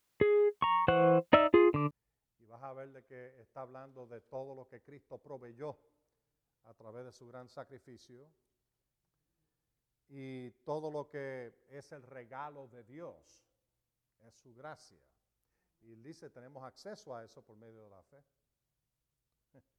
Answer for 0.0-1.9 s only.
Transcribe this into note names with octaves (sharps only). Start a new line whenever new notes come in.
G#4
A#5 C#6
E3 C5 F#5 C#6 F#6
D#4 D5 E5 E6
F4 G#4
D3 D6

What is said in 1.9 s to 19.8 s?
y vas a ver de que está hablando de todo lo que Cristo proveyó a través de su gran sacrificio y todo lo que es el regalo de Dios, es su gracia. Y dice, tenemos acceso a eso por medio de la fe.